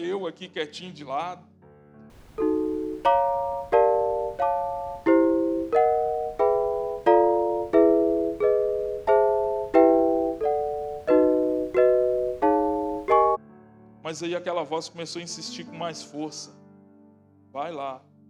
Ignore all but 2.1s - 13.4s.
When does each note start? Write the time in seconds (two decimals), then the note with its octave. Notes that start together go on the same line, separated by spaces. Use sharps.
2.38 D#4 F#4 A4
3.05 C#5 F5 A#5 D6
3.72 G4 A#4 D5 F5 A5
4.39 C#5 F5 A5 D6
5.06 E4 G4 C5
5.73 A#4 D#5 F#5
6.39 G#4 B4 E5 G5 B5
7.06 F4 A4 D5 F5 A#5
7.73 E4 G#4 B4 E5
8.40 G#4 B4 D#5
9.07 G#4 C5 E5 A5
9.74 E4 G4 B4 E5 G5
10.41 A4 D5 F#5
11.07 D#4 F#4 B4 D#5
11.74 F#4 B4 D#5
12.42 D#4 G#4 C#5 F5 A5
13.08 G4 A#4 D#5 G#5 C#6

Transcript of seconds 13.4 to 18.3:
Mas aí aquela voz começou a insistir com mais força. Vai lá,